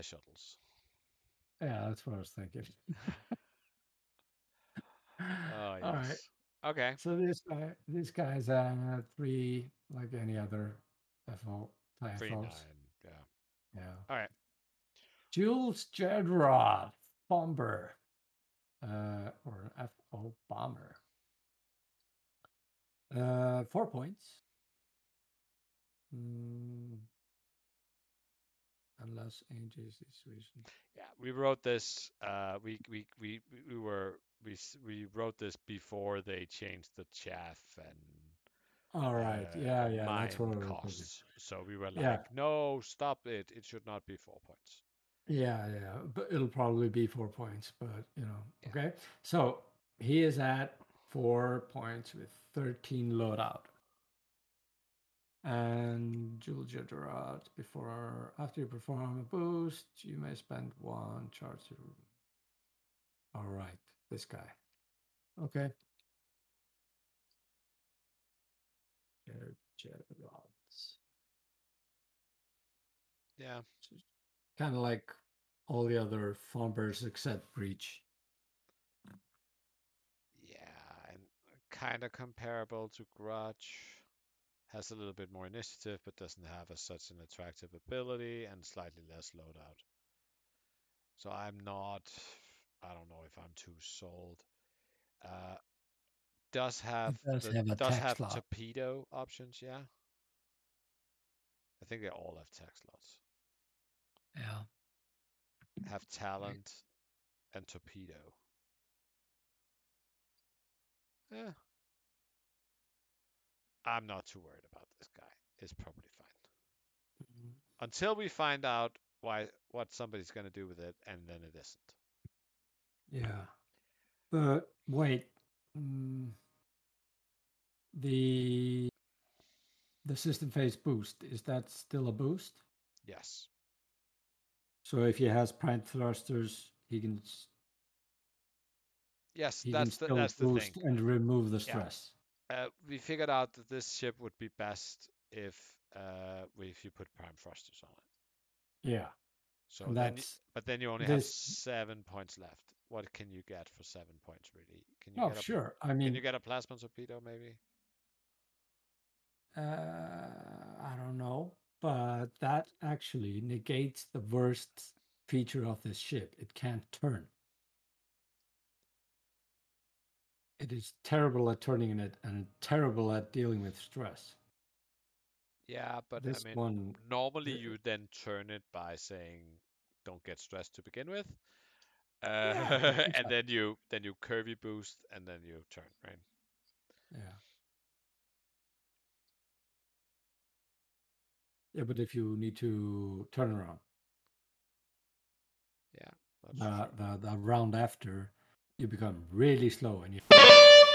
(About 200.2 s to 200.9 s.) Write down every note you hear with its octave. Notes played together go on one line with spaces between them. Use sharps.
D5
C#4
B3
D5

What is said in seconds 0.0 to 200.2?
shuttles. Yeah, that's what I was thinking. Oh, All right. Okay. So this guy, this guy's uh three like any other FO Three nine. Yeah. Yeah. All right. Jules Gerard Bomber, uh, or FO Bomber. Uh, four points. Mm, unless Angel's is reason. Yeah, we wrote this. Uh, we we we we were we we wrote this before they changed the chaff and All right. uh, yeah, yeah. That's what costs. So we were like, Yeah. no, stop it. It should not be four points. Yeah, yeah, but it'll probably be four points, but you know, Yeah. okay. So he is at four points with 13 loadout. And Jules Gerard, before after you perform a boost, you may spend one charge to all right, this guy. Okay. Ger- Gerard's. Yeah. Kind of like all the other Fombers except Breach. Yeah, and kind of comparable to Grudge. Has a little bit more initiative, but doesn't have as such an attractive ability and slightly less loadout. So I'm not. I don't know if I'm too sold. Uh, does have does the- have does have slot. torpedo options, yeah. I think they all have tech slots. Yeah. Have talent and torpedo. Yeah. I'm not too worried about this guy. It's probably fine. Until we find out why what somebody's gonna do with it and then it isn't. Yeah. But wait, mm, the the system phase boost is that still a boost? Yes. So if he has prime thrusters, he can Yes, he that's can the that's the boost thing. and remove the stress. Uh, we figured out that this ship would be best if uh if you put prime thrusters on it. Yeah. So And then, that's but then you only have seven points left. What can you get for seven points, really? Can you oh get a, sure. I mean, Can you get a plasma torpedo, maybe? uh, I don't know, but that actually negates the worst feature of this ship. It can't turn. It is terrible at turning in it and terrible at dealing with stress. Yeah, but this I mean, one, normally you then turn it by saying, "Don't get stressed to begin with," uh, Yeah, and then you then you curvy boost and then you turn, right? yeah. Yeah, but if you need to turn around, Yeah, the, the, the round after, you become really slow and you